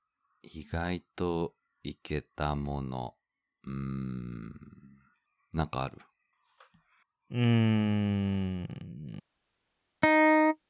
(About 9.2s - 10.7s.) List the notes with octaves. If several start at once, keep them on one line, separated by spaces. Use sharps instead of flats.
D#4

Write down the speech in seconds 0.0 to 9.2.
意外といけたもの。うーん。なんかある？ううーん。